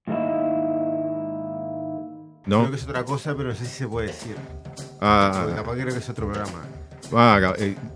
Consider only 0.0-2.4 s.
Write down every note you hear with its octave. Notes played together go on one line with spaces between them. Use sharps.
G#2 D#3 G#3 A#3 E4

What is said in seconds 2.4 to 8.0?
¿No? Creo que es otra cosa, pero no sé si se puede decir. Porque Ah, capaz creo que es otro programa. ah, eh,